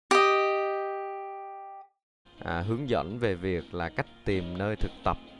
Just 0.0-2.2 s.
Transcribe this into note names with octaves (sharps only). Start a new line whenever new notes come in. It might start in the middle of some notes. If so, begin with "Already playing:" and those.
G4 D#5